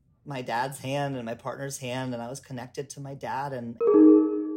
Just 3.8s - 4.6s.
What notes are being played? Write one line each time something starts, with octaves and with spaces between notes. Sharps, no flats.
A#4
G#4
D#4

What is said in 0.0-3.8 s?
my dad's hand and my partner's hand and I was connected to my dad and,